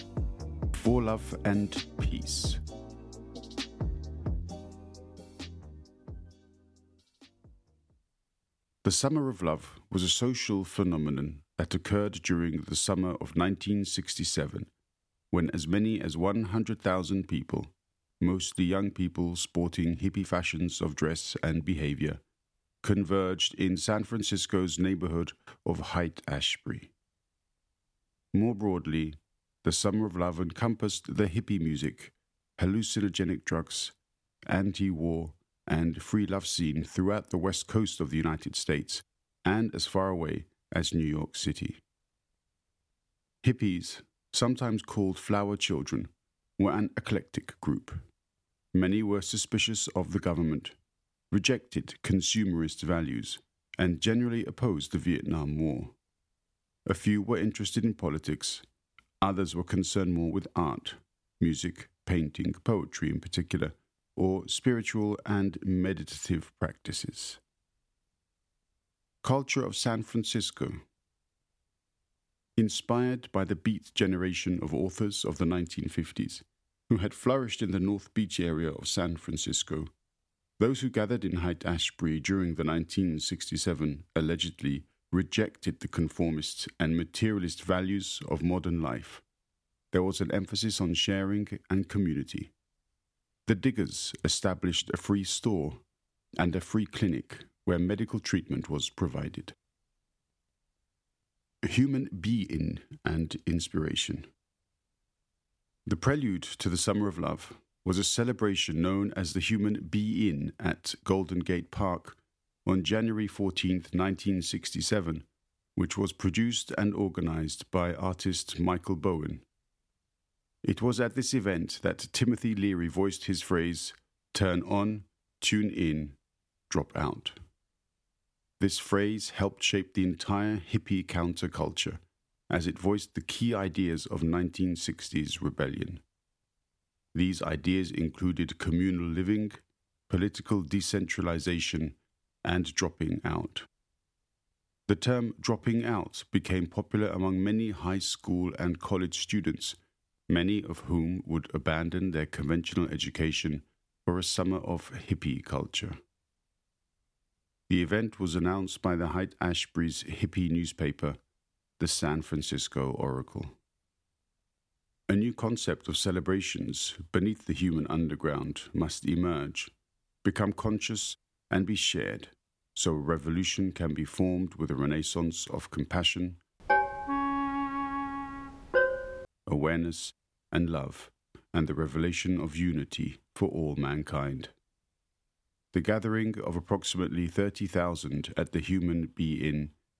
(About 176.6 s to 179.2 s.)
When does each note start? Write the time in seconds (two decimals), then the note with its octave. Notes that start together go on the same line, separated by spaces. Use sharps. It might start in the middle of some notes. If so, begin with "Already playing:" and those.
176.70 G4 C#5 G#5
177.06 C#4
178.74 F#4 C5 C#5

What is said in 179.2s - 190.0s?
awareness, and love, and the revelation of unity for all mankind. The gathering of approximately 30,000 at the Human Be-In